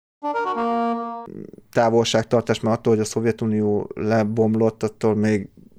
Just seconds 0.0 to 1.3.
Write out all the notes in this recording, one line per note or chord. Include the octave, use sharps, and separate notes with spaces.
D4
A#4
F#4
A#3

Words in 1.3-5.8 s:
távolságtartás, mert attól, hogy a Szovjetunió lebomlott, attól még